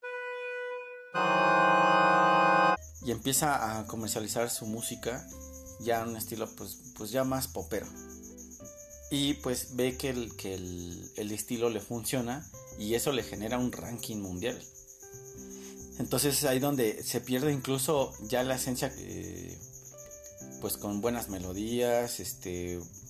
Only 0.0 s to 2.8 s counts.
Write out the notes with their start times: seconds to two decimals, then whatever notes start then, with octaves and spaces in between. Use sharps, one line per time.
0.03 B4
1.15 D#3 E3 F#3 C5 D#6 F#6